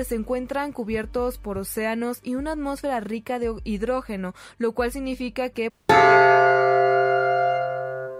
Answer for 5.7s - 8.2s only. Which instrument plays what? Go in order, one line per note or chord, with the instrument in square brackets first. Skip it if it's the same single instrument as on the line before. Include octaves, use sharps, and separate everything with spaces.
[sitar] C3 [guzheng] G#4 [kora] A4 [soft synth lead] F5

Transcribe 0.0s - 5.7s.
se encuentran cubiertos por océanos y una atmósfera rica de hidrógeno, lo cual significa que